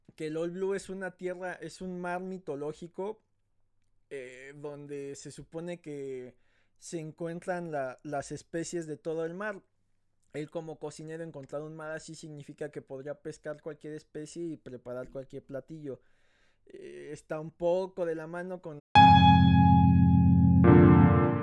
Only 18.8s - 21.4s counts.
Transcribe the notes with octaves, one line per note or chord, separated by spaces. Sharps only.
F2 G#2 C3 G#5
A#2 D3